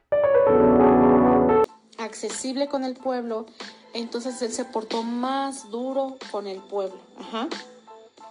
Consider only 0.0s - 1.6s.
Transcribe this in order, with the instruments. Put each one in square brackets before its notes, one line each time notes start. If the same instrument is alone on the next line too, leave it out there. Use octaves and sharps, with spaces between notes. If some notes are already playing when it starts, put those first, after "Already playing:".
[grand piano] D5
C#5
B4
[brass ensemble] E2 C#3 F#3 B3 D4 [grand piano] A4
[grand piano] G#4
A4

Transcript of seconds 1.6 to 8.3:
accesible con el pueblo, entonces él se portó más duro con el pueblo.